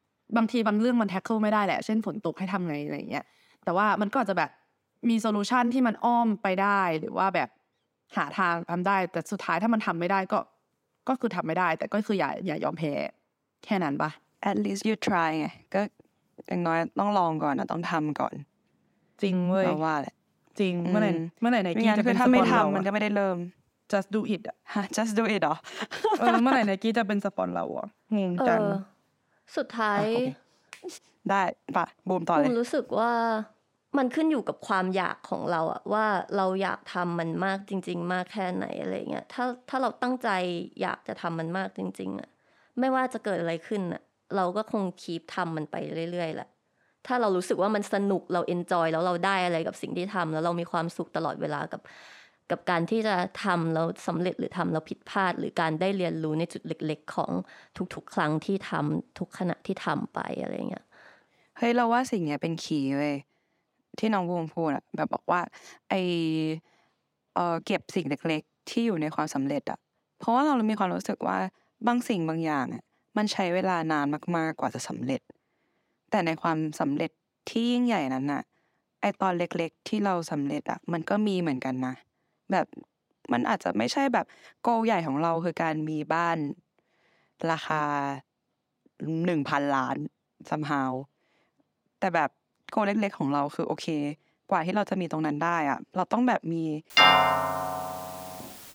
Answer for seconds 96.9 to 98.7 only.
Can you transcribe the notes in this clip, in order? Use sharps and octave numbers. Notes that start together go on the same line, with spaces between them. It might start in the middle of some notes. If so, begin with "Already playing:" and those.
F#2 D3 C4 F5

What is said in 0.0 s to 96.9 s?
บางทีบางเรื่องมัน tackle ไม่ได้แหละ เช่นฝนตกให้ทำไงอะไรอย่างเงี้ย แต่ว่ามันก็อาจจะแบบมีโซลูชันที่มันอ้อมไปได้ หรือว่าแบบหาทางทำได้ แต่สุดท้ายถ้ามันทำไม่ได้ก็ก็คือทำไม่ได้ แต่ก็คืออย่าอย่ายอมแพ้แค่นั้นปะ at least you try ไงก็ อย่างน้อยต้องลองก่อนนะต้องทำก่อนจริงเว้ยเราว่าแหละจริงเมื่อไหร่อืมเมื่อไหร่ไนไม่กี้งั้นจะคืเป็นอถ้าไม่สปอนเราทำมันอะก็ไม่ได้เริ่ม just do it อะฮะ just do it เหรอ เออเมื่อไหร่ไนกี้จะเป็นสปอนเราอะงงเอจังอสุดท้ายอะโอเคได้ปะบูมต่อบูเลยมรู้สึกว่ามันขึ้นอยู่กับความอยากของเราอะว่าเราอยากทำมันมากจริง ๆ มากแค่ไหนอะไรเงี้ยถ้าถ้าเราตั้งใจอยากจะทำมันมากจริง ๆอะไม่ว่าจะเกิดอะไรขึ้นอะเราก็คงคีปทำมันไปเรื่อยๆแหละถ้าเรารู้สึกว่ามันสนุกเราเอนจอยแล้วเราได้อะไรกับสิ่งที่ทำแล้วเรามีความสุขตลอดเวลากับกับการที่จะทำแล้วสำเร็จหรือทำแล้วผิดพลาด หรือการได้เรียนรู้ในจุดเล็ก ๆ ของทุกๆ ครั้งที่ทำทุกขณะที่ทำไปอะไรเงี้ยเฮ้ยเราว่าสิ่งเนี้ยเป็นคีย์เว้ยที่น้องบูมพูดอะแบบบอกว่าไอเออเก็บสิ่งเล็กๆ ที่อยู่ในความสำเร็จอะเพราะว่าเรามีความรู้สึกว่าบางสิ่งบางอย่างอะมันใช้เวลานานมากๆกว่าจะสำเร็จแต่ในความสำเร็จที่ยิ่งใหญ่นั้นอะไอตอนเล็กๆ ที่เราสำเร็จอะมันก็มีเหมือนกันนะแบบมันอาจจะไม่ใช่แบบโกใหญ่ของเราคือการมีบ้านราคาหนึ่งพันล้าน somehow แต่แบบโกเล็กๆของเราคือโอเคกว่าที่เราจะมีตรงนั้นได้อะเราต้องแบบมี